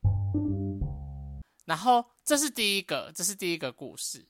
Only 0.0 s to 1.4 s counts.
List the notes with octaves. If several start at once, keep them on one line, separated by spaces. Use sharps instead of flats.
G2
D4
G2
C#2